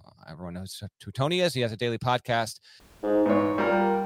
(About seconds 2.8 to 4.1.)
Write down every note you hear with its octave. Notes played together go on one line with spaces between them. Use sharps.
G#2
G#2 E3 C#5
A#2 G3 A#4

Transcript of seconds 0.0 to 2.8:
everyone knows who Tony is. He has a daily podcast.